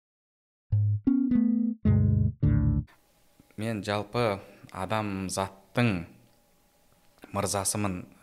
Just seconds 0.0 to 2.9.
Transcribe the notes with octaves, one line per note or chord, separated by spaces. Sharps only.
G#2
B3 C#4
A3 B3
D2 G2 B2 G#3
A#1 D#2 A2 D3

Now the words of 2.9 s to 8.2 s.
мен жалпы адамзаттың мырзасымын